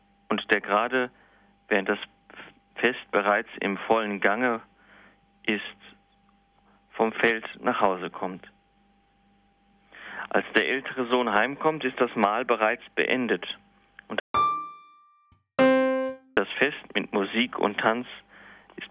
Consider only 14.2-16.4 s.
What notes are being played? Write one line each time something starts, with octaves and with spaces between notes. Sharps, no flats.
D6
C4